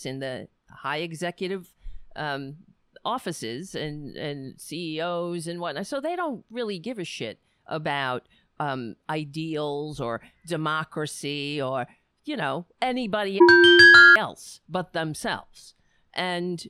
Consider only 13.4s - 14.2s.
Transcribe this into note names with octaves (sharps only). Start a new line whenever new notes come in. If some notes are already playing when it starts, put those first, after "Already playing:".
Already playing: F4
G6
G7
G#6
F6